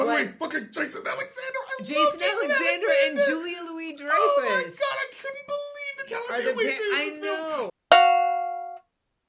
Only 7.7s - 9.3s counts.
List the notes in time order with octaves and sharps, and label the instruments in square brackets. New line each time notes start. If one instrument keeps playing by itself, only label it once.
[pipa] F#4 F5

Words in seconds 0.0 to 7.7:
the way, fucking Jason Alexander, I love jason, Jason alexander, and julia louis dreyfus Oh my god, I couldn't believe the talent Are they the pa- I know.